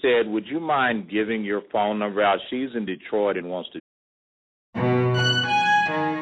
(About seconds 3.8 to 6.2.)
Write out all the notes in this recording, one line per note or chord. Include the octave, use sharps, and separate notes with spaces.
B2
F#6
G#5
D#3